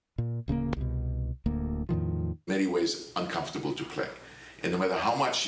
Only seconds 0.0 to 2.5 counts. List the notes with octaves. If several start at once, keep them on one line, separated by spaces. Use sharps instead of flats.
A#2
D1 C#3 A3 A#3
C2 B2
D1 D2 A#3
E2 A2 D#3 F3